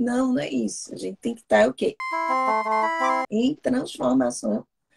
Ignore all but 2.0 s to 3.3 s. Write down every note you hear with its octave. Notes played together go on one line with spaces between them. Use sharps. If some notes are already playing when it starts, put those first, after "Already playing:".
Already playing: C6
E4
C4
A3
A3
C6
E4 B5
C4 D6
C6